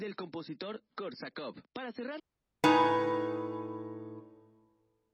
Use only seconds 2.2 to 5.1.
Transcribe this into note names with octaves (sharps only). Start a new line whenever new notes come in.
A2 D#4 B4 G#5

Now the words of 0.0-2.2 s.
del compositor Korsakov. Para cerrar